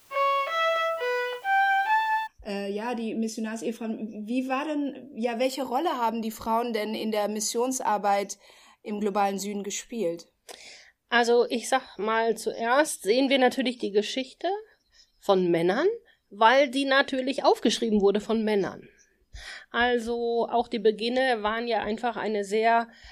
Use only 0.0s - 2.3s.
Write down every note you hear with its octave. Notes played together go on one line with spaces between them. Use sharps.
C#5
E5
B4
G5
A5